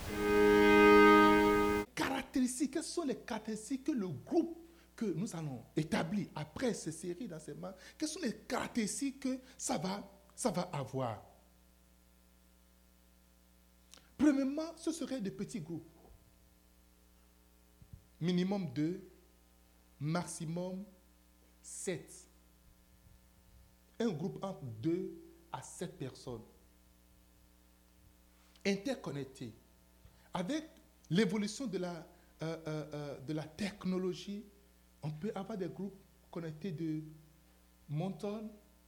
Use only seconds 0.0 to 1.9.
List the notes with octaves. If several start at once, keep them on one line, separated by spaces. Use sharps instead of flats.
G#3 D#4 G#4